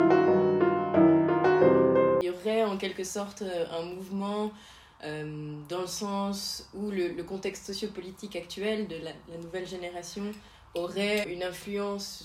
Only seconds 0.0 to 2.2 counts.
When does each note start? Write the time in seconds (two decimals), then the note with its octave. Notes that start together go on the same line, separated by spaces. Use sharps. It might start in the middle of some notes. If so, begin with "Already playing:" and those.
Already playing: G2 D#3 F#3 E4 F4
0.10 F#4
0.26 G2 D#3 F#3
0.61 F4
0.94 F#2 D#3 F#3 E4
1.28 F4
1.44 F#4
1.61 F2 C3 E3 G3 C5
1.95 C5